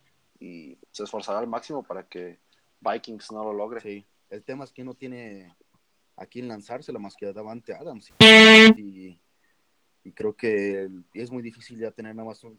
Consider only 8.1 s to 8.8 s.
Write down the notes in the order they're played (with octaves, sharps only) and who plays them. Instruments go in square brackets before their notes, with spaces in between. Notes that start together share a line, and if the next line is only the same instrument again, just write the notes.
[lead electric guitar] A3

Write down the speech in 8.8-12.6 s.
y, y creo que es muy difícil ya tener nada más un